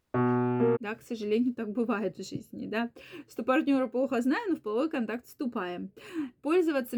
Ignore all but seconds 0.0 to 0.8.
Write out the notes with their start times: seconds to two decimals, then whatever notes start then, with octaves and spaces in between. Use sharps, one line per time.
0.14 B2
0.60 A#3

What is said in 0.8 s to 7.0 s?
Да, к сожалению, так бывает в жизни, да, что партнера плохо знаем, но в половой контакт вступаем. Пользоваться